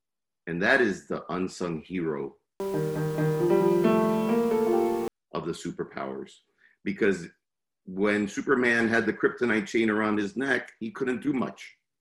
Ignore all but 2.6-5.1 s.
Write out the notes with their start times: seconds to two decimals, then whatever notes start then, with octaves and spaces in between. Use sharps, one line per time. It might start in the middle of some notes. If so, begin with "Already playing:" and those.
Already playing: G3
2.74 D#3
2.95 D#3
3.18 D#3
3.40 F3
3.50 G3
3.60 F3
3.84 A3
4.29 A#3
4.51 A4
4.67 F4
4.73 G4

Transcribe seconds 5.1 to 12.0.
of the superpowers. Because when Superman had the kryptonite chain around his neck, he couldn't do much.